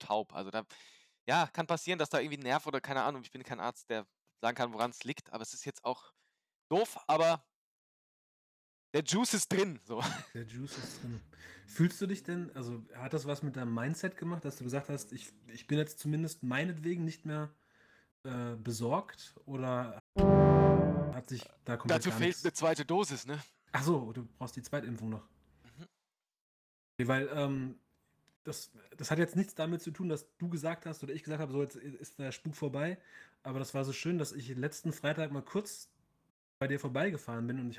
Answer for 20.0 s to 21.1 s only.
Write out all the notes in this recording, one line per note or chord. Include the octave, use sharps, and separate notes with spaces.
E2 G2 D3 F3 G3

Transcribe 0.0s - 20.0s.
taub. Also da, ja, kann passieren, dass da irgendwie ein Nerv oder keine Ahnung, ich bin kein Arzt, der sagen kann, woran es liegt, aber es ist jetzt auch doof, aber der Juice ist drin. So. Der Juice ist drin. Fühlst du dich denn, also hat das was mit deinem Mindset gemacht, dass du gesagt hast, ich, ich bin jetzt zumindest meinetwegen nicht mehr äh, besorgt oder